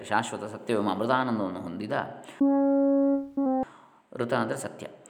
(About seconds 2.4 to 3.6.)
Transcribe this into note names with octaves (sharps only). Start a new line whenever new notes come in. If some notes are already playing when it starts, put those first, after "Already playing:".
C#4
C#4
C4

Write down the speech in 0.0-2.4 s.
ಶಾಶ್ವತ ಸತ್ಯವೆಂಬ ಅಮೃತಾನಂದವನ್ನು ಹೊಂದಿದ